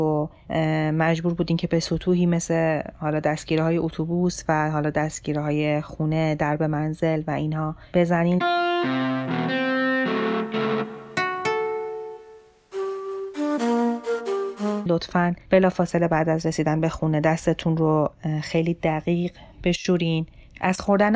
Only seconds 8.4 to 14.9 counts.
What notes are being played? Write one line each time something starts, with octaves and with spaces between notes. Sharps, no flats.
F4
C3
E2 B2
C4
F#3 A3
C#2 A3
F#4
A4
G4
D4
A#3
A#4
G4
G#3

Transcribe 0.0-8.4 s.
رو مجبور بودین که به سطوحی مثل حالا دستگیره های اتوبوس و حالا دستگیره های خونه درب منزل و اینها بزنین